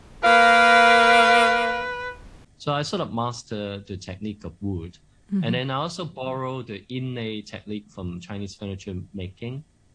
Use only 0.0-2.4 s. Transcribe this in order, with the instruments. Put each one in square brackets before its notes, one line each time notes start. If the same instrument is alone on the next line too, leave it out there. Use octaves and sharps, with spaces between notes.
[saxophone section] A#3 A#4 F5 [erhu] B4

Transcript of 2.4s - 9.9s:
So I sort of mastered the technique of wood. Mm-hmm. And then I also borrowed the inlay technique from Chinese furniture making,